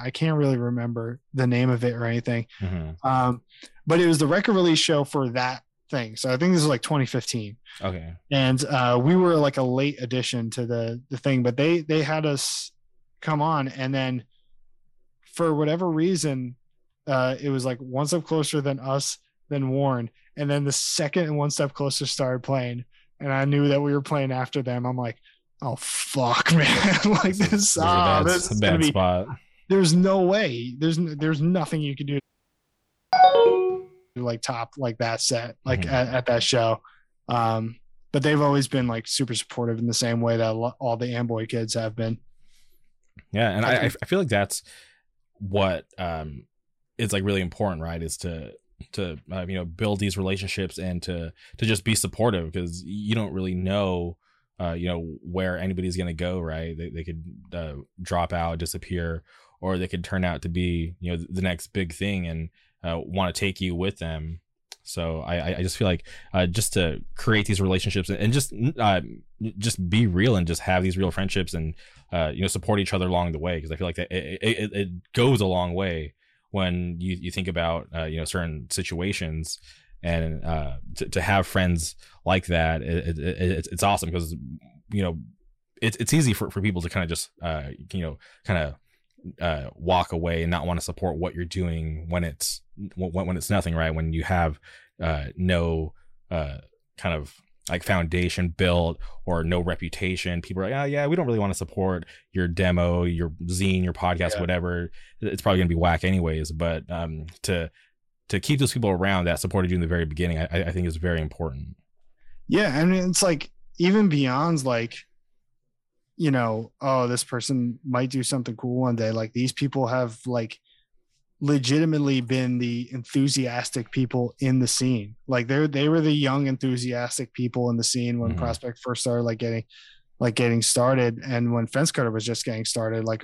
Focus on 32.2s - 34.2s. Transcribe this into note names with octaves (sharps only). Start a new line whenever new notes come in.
F#5
C#5
A#4
F#4